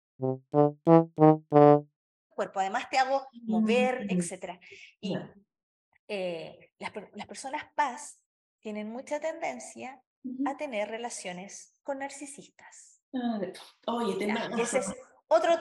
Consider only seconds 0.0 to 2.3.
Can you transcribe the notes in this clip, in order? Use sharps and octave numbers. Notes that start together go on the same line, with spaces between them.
C3
D3
E3
D#3
D3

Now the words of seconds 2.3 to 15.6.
cuerpo. Además, te hago mover, etc. Y eh, las, las, personas paz tienen mucha tendencia a tener relaciones con narcisistas. Ah, oye, tema. ese es otro